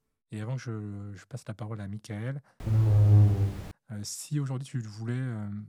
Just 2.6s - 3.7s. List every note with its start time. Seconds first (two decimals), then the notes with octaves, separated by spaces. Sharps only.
2.66 A2
2.86 G#2
3.05 G#2
3.26 G2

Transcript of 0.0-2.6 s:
Et avant que je passe la parole à Michael,